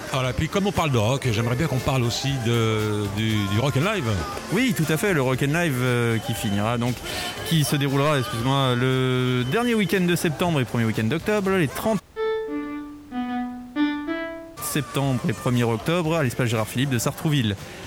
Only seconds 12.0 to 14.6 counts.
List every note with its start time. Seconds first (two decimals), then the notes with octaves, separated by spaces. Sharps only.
12.17 A4
12.48 D4
13.12 B3
13.76 D4
14.08 E4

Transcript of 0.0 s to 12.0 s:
Voilà, puis comme on parle de rock, j'aimerais bien qu'on parle aussi de, du, du rock and live. Oui, tout à fait, le Rock and Live euh, qui finira donc, qui se déroulera, excuse-moi, le dernier week-end de septembre et premier week-end d'octobre, les 30